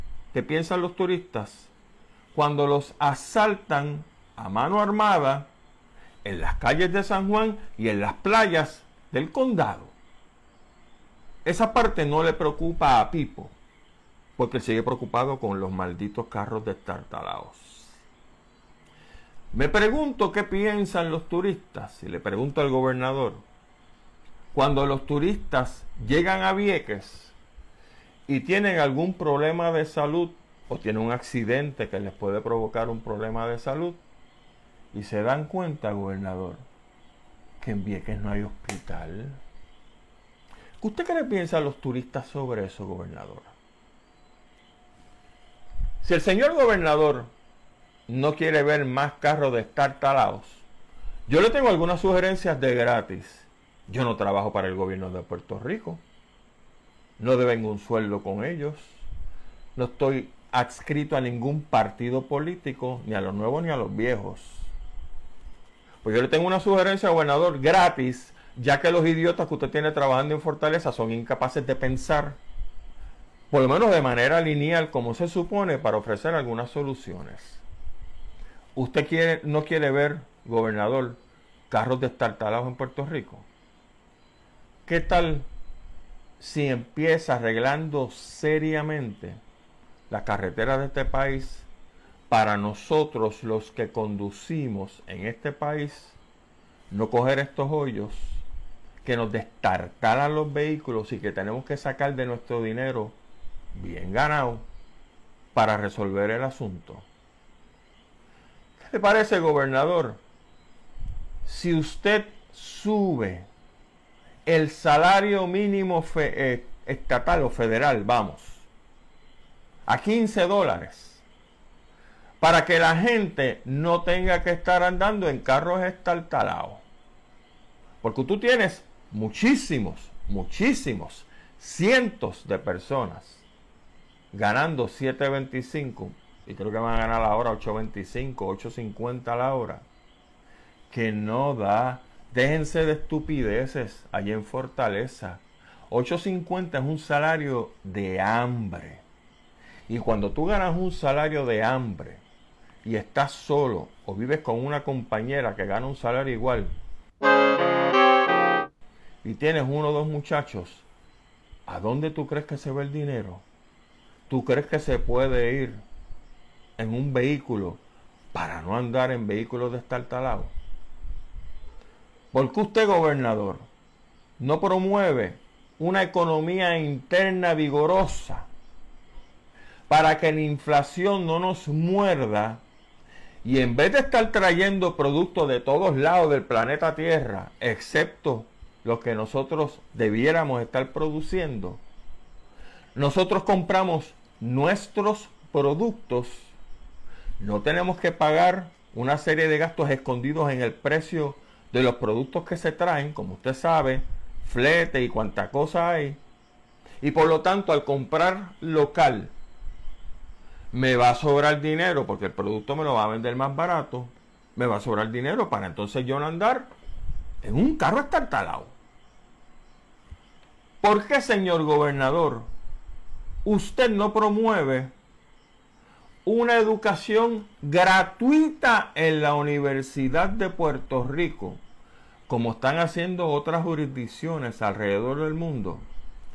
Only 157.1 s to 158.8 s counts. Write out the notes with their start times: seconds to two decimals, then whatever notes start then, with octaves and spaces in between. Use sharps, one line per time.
157.22 C#3 G#3 C#4 G#4 C5
157.57 C#3 F3 G#3
157.92 C4 G4 C#5
158.26 C#3 F3 A#3 D#4 G4